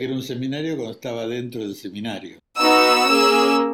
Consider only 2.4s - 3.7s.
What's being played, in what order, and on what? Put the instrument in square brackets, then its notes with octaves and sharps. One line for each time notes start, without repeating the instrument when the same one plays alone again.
[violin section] B3 D#4 F#4 E6
A#3 C#4 G#4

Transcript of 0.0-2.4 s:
que era un seminario cuando estaba dentro del seminario.